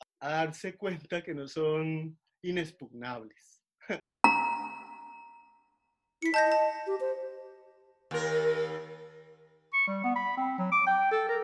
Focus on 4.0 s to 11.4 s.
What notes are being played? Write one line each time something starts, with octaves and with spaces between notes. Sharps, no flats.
A#5
E4 B6 C#7
D#5 A5 G6 A#6
A5
G4
C5
D#2 A#4
C#6
G3
B3
B5
C4
F#3
D6
G5
A4
A#4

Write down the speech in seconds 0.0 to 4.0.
a darse cuenta que no son inexpugnables.